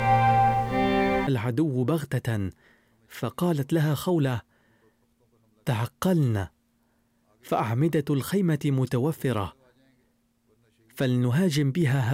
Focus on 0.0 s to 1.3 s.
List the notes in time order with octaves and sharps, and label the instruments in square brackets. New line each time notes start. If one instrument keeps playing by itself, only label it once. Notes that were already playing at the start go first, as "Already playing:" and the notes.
Already playing: [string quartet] A#2 A#3 G4 C5 [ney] G5
[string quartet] G3 C4 G4